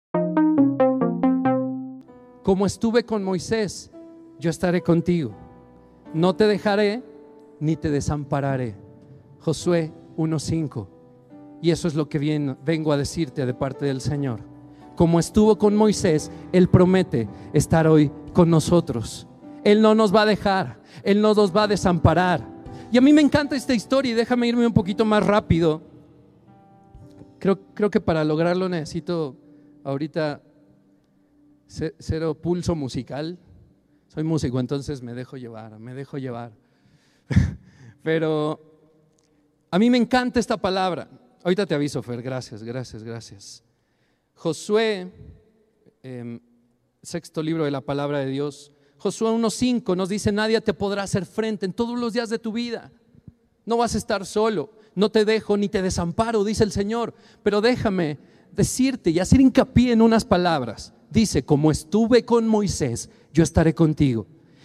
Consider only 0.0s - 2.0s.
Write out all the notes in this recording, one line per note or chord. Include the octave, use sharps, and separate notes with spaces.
F3 D#4
D#4
C3 C#4
C4
F3 A#3
C4
C3 C4